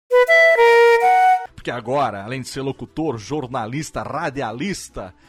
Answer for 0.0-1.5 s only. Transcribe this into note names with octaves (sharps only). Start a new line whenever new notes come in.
B4
E5
A#4
F#5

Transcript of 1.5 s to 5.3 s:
Porque agora, além de ser locutor, jornalista, radialista,